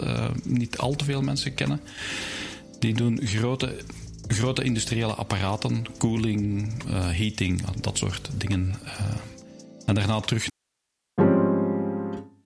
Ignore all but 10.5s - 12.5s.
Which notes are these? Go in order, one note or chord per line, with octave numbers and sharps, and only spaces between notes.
G#2 F3 G3 G#3 C4 C#4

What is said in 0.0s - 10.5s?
uh, niet al te veel mensen kennen. Die doen grote, grote industriële apparaten, koeling, uh, heating, dat soort dingen. Uh, en daarna terug